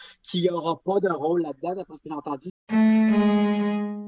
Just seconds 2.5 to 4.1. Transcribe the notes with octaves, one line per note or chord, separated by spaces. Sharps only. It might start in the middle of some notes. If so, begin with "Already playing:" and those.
A3
G#3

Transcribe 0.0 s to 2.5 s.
qui n'aura pas de rôle là-dedans, d'après ce que j'ai entendu.